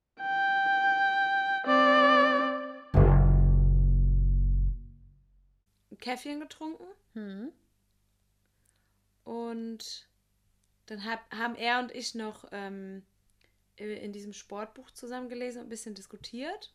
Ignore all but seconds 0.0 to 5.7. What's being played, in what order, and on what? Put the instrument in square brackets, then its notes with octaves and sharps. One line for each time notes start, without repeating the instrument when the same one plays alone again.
[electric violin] G5
C4 D5
[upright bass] F#1 A#2